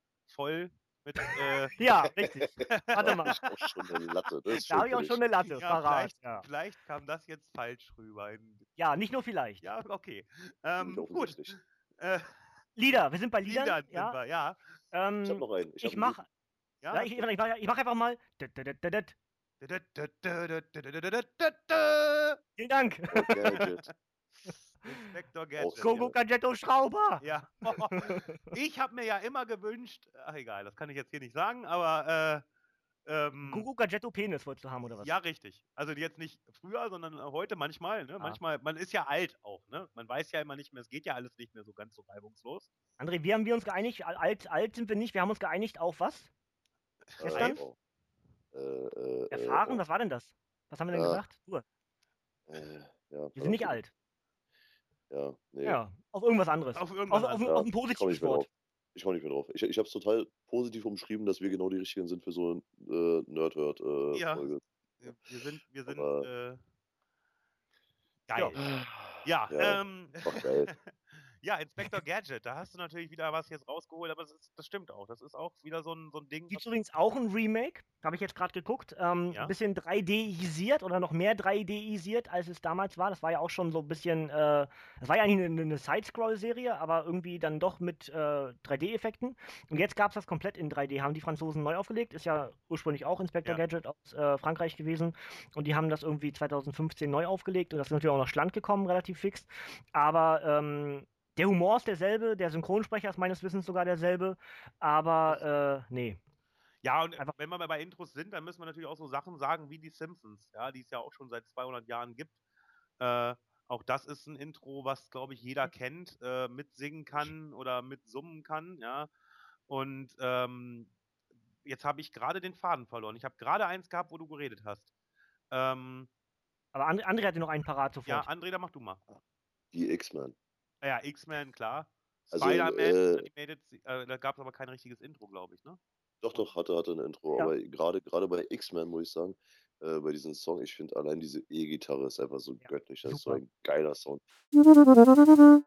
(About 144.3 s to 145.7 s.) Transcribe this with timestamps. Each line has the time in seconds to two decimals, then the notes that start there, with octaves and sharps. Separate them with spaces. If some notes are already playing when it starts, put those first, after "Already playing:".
144.53 D4
144.64 D#4
144.75 D4
144.85 C4
144.95 A#3
145.06 C4
145.16 D4
145.26 D#4
145.37 D4